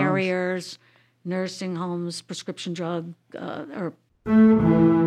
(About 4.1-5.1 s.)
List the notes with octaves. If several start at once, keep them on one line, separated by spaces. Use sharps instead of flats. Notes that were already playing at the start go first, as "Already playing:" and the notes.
A3
E3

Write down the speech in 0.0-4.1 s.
carriers, nursing homes, prescription drug uh, or